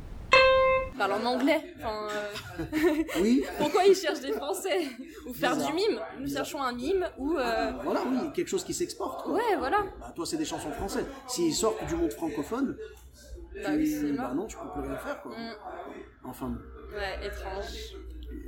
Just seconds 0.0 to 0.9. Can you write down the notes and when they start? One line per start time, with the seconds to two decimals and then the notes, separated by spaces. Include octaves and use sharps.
0.33 C5